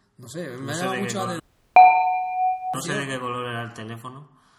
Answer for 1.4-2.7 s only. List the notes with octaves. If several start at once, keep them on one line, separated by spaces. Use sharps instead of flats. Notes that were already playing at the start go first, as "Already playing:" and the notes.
F#5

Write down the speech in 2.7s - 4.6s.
No sé de qué color era el teléfono.